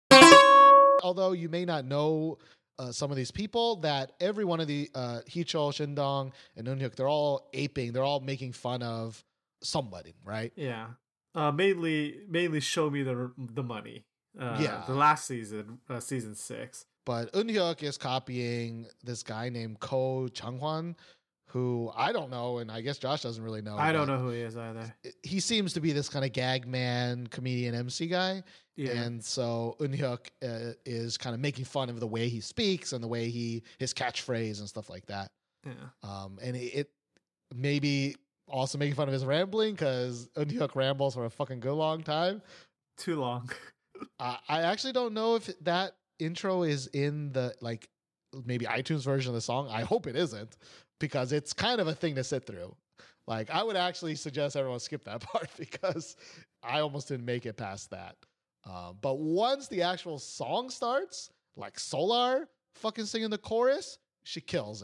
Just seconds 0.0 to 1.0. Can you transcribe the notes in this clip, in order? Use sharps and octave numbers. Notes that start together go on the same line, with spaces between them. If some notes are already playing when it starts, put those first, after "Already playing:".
C4
E4
C#5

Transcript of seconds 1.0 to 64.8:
Although you may not know uh, some of these people, that every one of the uh, Heechul, Shindong, and Eun Hyuk, they're all aping. They're all making fun of somebody, right? Yeah. Uh, mainly, mainly show me the the money. Uh, Yeah. The last season, uh, season six. But Eun Hyuk is copying this guy named Ko Changhwan, who I don't know, and I guess Josh doesn't really know. I don't know who he is either. He seems to be this kind of gag man, comedian, MC guy. Yeah. And so Eun Hyuk uh, is kind of making fun of the way he speaks and the way he his catchphrase and stuff like that. Yeah. Um, and it, it maybe also making fun of his rambling because Eun Hyuk rambles for a fucking good long time. Too long. Uh, I actually don't know if that intro is in the like maybe iTunes version of the song. I hope it isn't because it's kind of a thing to sit through. Like I would actually suggest everyone skip that part because I almost didn't make it past that. Um, but once the actual song starts, like Solar fucking singing the chorus, she kills